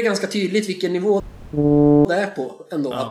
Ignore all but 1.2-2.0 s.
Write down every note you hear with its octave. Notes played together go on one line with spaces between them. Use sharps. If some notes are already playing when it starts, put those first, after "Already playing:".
D3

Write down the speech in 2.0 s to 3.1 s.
det är på ändå. Ja.